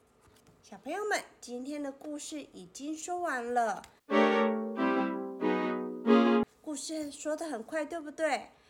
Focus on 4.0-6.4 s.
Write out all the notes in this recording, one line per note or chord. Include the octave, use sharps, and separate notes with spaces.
A3 D4 G4 A#4 C#5
G3 C4 E4 G4
F#3 B3 D#4 G#4
A#3 C#4 F4 G#4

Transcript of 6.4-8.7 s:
故事说的很快，对不对？